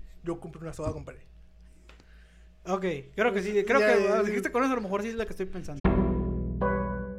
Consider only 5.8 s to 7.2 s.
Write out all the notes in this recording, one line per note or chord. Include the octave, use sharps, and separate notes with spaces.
E1 B1 F#3 G3 E4
G3 B4 C#5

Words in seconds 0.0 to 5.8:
Yo compré una soda, compadre. Ok, creo que sí. Creo Ya, que ya, ah, ya. dijiste con eso, a lo mejor sí es la que estoy pensando.